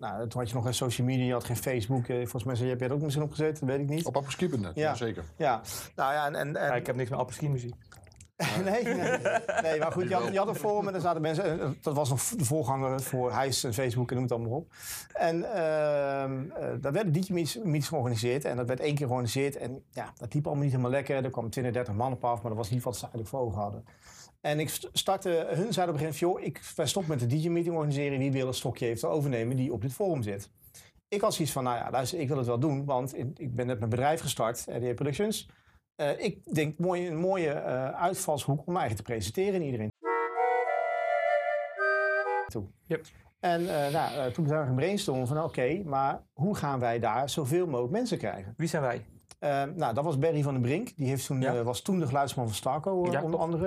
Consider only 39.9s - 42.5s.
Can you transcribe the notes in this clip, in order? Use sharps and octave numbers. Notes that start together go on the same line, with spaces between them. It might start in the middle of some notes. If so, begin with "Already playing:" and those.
E4 F#4 A#4
A#4 B4 F5 F#5
D5 E5 F5
G4 D#5 D#6 G6
G4 B4 G#5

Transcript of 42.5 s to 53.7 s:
toe. Yep. En eh, nou, toen zijn we gaan brainstormen van oké, maar hoe gaan wij daar zoveel mogelijk mensen krijgen? Wie zijn wij? Eh, nou, dat was Barry van den Brink. Die heeft toen, Ja. eh, was toen de geluidsman van Starco, eh, Ja, onder andere.